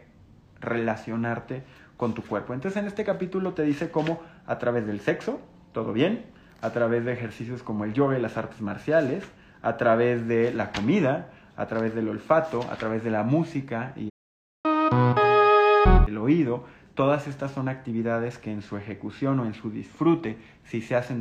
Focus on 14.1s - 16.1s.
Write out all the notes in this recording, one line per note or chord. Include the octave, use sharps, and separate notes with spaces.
D#4
B2
G#4 D#5
E1 F#3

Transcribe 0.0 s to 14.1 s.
relacionarte con tu cuerpo. Entonces en este capítulo te dice cómo a través del sexo, todo bien, a través de ejercicios como el yoga y las artes marciales, a través de la comida, a través del olfato, a través de la música y